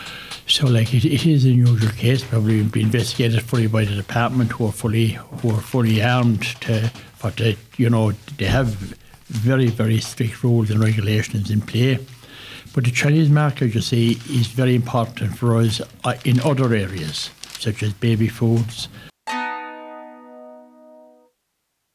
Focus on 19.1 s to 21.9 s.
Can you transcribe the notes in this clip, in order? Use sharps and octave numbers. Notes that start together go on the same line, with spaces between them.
B3 D#4 A5